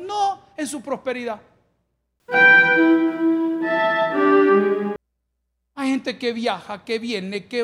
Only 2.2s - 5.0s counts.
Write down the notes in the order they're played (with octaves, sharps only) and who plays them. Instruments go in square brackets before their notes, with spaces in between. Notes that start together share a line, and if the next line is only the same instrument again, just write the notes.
[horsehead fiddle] B4 G5
E4
E4
E5 A5
D4 G4
G#3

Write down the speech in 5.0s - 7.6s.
Hay gente que viaja, que viene, que